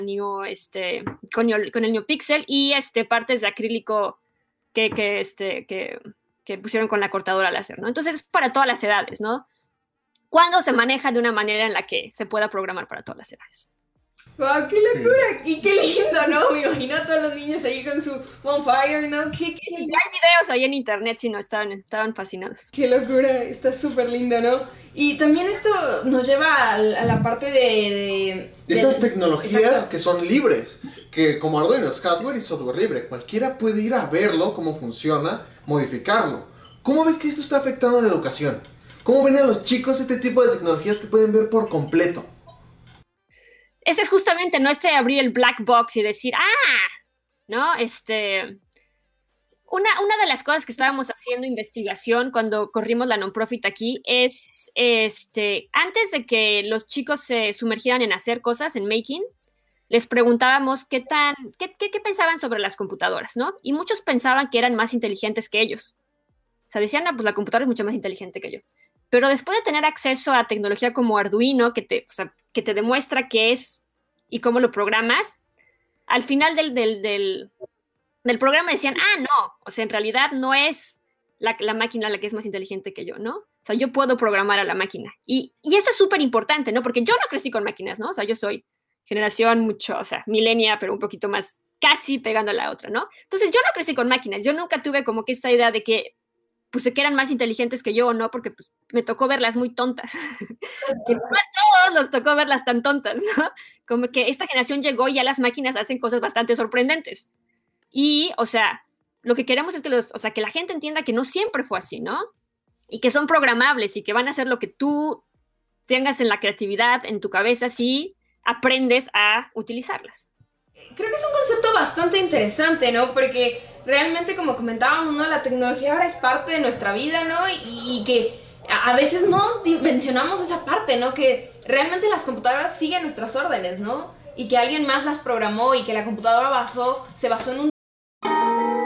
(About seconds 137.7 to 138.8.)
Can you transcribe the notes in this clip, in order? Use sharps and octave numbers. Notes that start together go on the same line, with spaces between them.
D#4 A4 D#6
A#3 A#4
B4 G#5 B6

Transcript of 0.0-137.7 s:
uh, este, con, con, el NeoPixel y este, partes de acrílico que, que, este, que, que pusieron con la cortadora láser, ¿no? Entonces es para todas las edades, ¿no? Cuando se maneja de una manera en la que se pueda programar para todas las edades. ¡Wow, qué locura! Y qué lindo, ¿no? Me imagino a todos los niños ahí con su bonfire, ¿no? ¿Qué, qué hay videos ahí en internet, si no, estaban, estaban fascinados. Qué locura, está súper lindo, ¿no? Y también esto nos lleva a, la parte de... de, Estas tecnologías que son libres, que como Arduino es hardware y software libre, cualquiera puede ir a verlo, cómo funciona, modificarlo. ¿Cómo ves que esto está afectando a la educación? ¿Cómo ven a los chicos este tipo de tecnologías que pueden ver por completo? Ese es justamente, no este abrir el black box y decir, ah, ¿no? Este, una, una, de las cosas que estábamos haciendo investigación cuando corrimos la non-profit aquí es, este, antes de que los chicos se sumergieran en hacer cosas, en making, les preguntábamos qué tan, qué, qué, pensaban sobre las computadoras, ¿no? Y muchos pensaban que eran más inteligentes que ellos. O sea, decían, ah, pues la computadora es mucho más inteligente que yo. Pero después de tener acceso a tecnología como Arduino, que te, que te demuestra qué es y cómo lo programas, al final del, del, programa decían, ah, no, o sea, en realidad no es la, máquina la que es más inteligente que yo, ¿no? O sea, yo puedo programar a la máquina. Y, y esto es súper importante, ¿no? Porque yo no crecí con máquinas, ¿no? O sea, yo soy generación mucho, o sea, milenia, pero un poquito más casi pegando a la otra, ¿no? Entonces yo no crecí con máquinas, yo nunca tuve como que esta idea de que pues que eran más inteligentes que yo o no, porque pues me tocó verlas muy tontas. que no a todos nos tocó verlas tan tontas, ¿no? Como que esta generación llegó y ya las máquinas hacen cosas bastante sorprendentes. Y, o sea, lo que queremos es que los, o sea, que la gente entienda que no siempre fue así, ¿no? Y que son programables y que van a hacer lo que tú tengas en la creatividad, en tu cabeza, sí, aprendes a utilizarlas. Creo que es un concepto bastante interesante, ¿no? Porque realmente, como comentábamos, ¿no? La tecnología ahora es parte de nuestra vida, ¿no? Y, que a veces no dimensionamos esa parte, ¿no? Que realmente las computadoras siguen nuestras órdenes, ¿no? Y que alguien más las programó y que la computadora basó, se basó en un